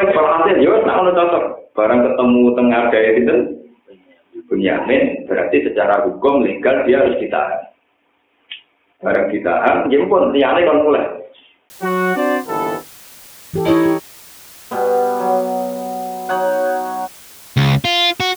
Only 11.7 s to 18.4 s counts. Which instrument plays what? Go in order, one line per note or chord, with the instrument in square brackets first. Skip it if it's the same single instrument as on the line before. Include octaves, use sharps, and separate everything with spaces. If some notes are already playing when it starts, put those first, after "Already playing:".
[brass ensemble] F#3 F#4
C4 D4 F#4 C5 D5
G1 D#2 E3 B3 A4
[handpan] E3 G4 A4
[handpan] D#4 C#5 D#5 [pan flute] E4
[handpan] G4
[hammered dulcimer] B2 G3 B3
F#3
F#3 D#4 C#5 F#5
[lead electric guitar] C#2
F4
F#4